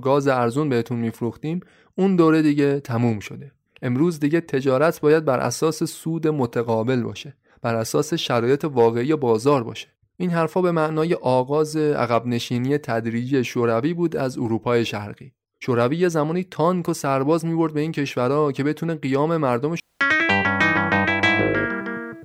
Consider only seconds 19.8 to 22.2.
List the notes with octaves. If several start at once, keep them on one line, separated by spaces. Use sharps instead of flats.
C#4
D#4
E4
G2 G4
G2 C#4
E3 D#4
G2 C#4
G2 D#4
G2 E4
G#2 E4
G#1
A#3
G3
A#3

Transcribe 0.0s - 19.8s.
گاز ارزون بهتون میفروختیم اون دوره دیگه تموم شده. امروز دیگه تجارت باید بر اساس سود متقابل باشه بر اساس شرایط واقعی بازار باشه. این حرفا به معنای آغاز عقب نشینی تدریجی شوروی بود از اروپای شرقی. شوروی یه زمانی تانک و سرباز می‌برد به این کشورها که بتونه قیام مردمش